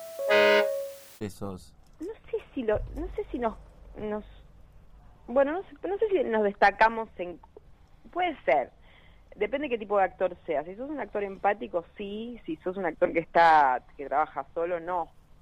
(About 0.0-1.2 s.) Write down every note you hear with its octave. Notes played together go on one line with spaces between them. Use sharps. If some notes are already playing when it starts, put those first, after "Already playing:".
Already playing: E5
C#5
G#3 D#4 G#4 B4 D#5
C#5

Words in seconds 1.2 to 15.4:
esos. No sé si lo, no sé si nos, nos bueno, no sé, no sé si nos destacamos en, puede ser, depende qué tipo de actor seas. Si sos un actor empático, sí. Si sos un actor que está, que trabaja solo, no.